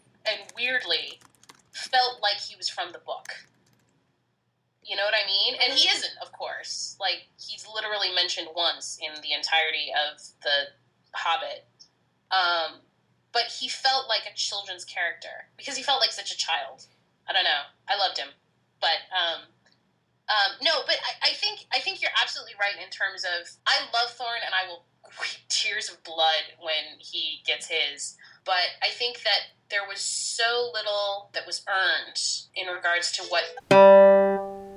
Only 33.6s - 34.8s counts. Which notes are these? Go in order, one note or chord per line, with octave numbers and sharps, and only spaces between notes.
G3